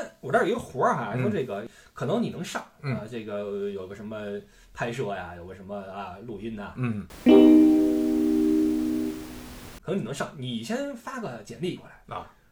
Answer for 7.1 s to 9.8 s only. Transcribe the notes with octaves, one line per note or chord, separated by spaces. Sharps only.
B3 D#4 G4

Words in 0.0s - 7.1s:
我这儿有一个活儿哈，嗯。说这个可能你能上嗯。啊，这个有个什么拍摄呀，有个什么啊录音呐，嗯。